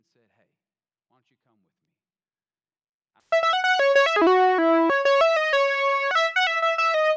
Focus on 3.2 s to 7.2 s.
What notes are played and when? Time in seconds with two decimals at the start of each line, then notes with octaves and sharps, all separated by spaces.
3.32 E5
3.43 E5
3.53 F#5
3.64 F#5
3.79 C#5
3.95 C#5
4.06 E5
4.16 G#4
4.22 E4
4.27 F#4
4.58 E4
4.90 C#5
5.05 C#5
5.21 E5
5.36 D#5
5.53 C#5
6.11 F#5
6.15 E5
6.36 F#5
6.47 E5
6.62 E5
6.78 E5
6.94 D#5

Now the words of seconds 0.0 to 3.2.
said, Hey, why don't you come with me? I